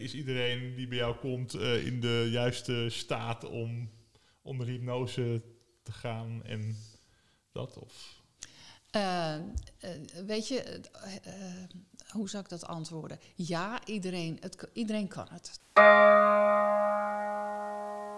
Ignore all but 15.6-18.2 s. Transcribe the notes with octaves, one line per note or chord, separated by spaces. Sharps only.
G#3 D#5 F5 D6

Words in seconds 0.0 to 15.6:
Is iedereen die bij jou komt eh, in de juiste staat om onder hypnose te gaan en dat? Of Eh, eh, weet je, eh, hoe zou ik dat antwoorden? Ja, iedereen, het, iedereen kan het.